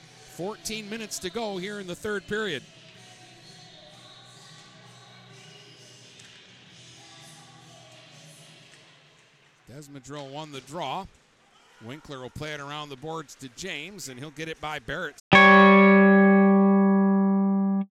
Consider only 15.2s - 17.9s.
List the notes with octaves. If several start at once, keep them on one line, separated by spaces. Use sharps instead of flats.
G3 C#5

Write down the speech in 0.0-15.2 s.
14 minutes to go here in the third period. Desmadrill won the draw. Winkler will play it around the boards to James, and he'll get it by Barrett